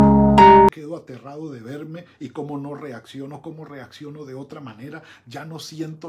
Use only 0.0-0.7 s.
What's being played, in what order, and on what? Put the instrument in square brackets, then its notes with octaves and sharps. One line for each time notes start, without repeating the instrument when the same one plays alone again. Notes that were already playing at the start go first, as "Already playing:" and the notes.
Already playing: [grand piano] C#2 G#3 [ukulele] A#5
[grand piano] G3 [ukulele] A#5